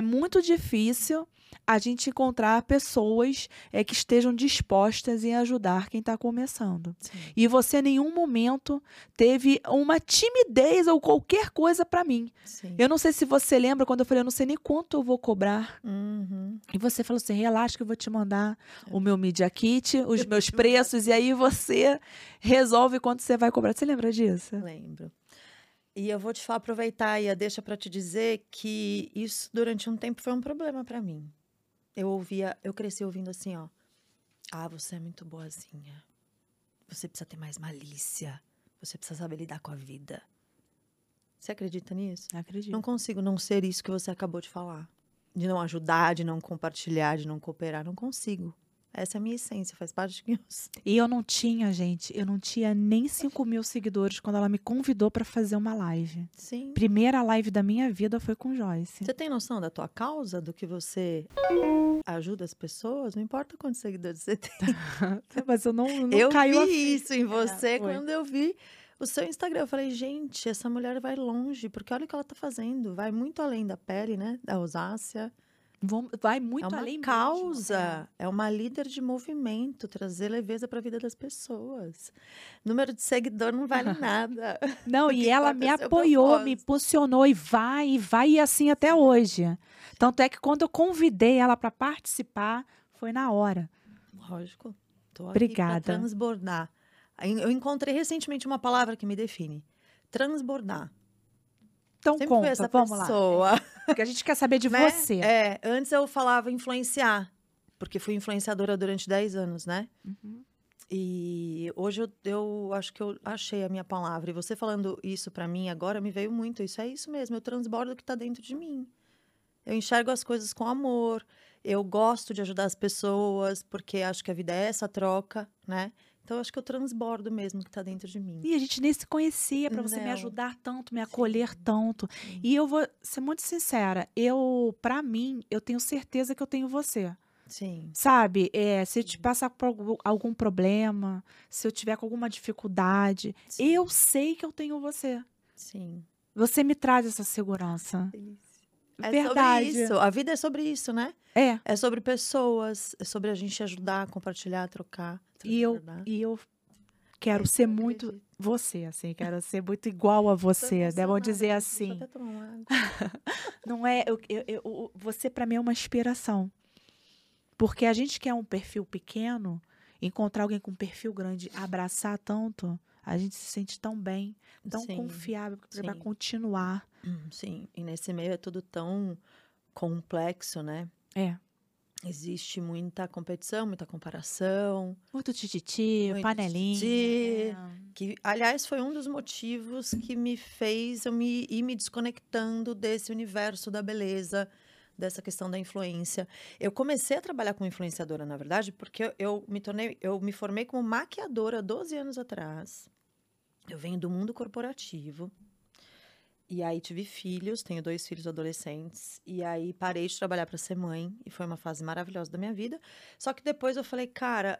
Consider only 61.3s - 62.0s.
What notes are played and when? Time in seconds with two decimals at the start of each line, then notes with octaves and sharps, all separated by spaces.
61.37 C#5
61.44 F#5
61.50 F4
61.56 B4
61.63 D#4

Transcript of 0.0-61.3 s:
muito difícil a gente encontrar pessoas é, que estejam dispostas em ajudar quem está começando. Sim. E você em nenhum momento teve uma timidez ou qualquer coisa para mim. Sim. Eu não sei se você lembra quando eu falei, eu não sei nem quanto eu vou cobrar. Uhum. E você falou assim: relaxa que eu vou te mandar o meu Media Kit, os meus preços, e aí você resolve quanto você vai cobrar. Você lembra disso? Lembro. E eu vou te falar, aproveitar aí a deixa para te dizer que isso durante um tempo foi um problema para mim. Eu ouvia, eu cresci ouvindo assim, ó. Ah, você é muito boazinha. Você precisa ter mais malícia. Você precisa saber lidar com a vida. Você acredita nisso? Acredito. Não consigo não ser isso que você acabou de falar. De não ajudar, de não compartilhar, de não cooperar. Não consigo. Essa é a minha essência, faz parte de sou. E eu não tinha, gente, eu não tinha nem 5 mil seguidores quando ela me convidou para fazer uma live. Sim. Primeira live da minha vida foi com Joyce. Você tem noção da tua causa, do que você